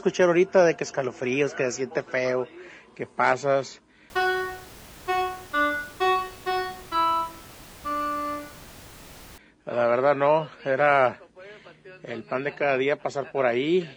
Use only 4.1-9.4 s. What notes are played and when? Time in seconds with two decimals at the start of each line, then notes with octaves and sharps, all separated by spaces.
4.15 F#4
5.08 F#4
5.53 D4
6.00 F#4
6.46 F#4
6.92 E4
7.85 D4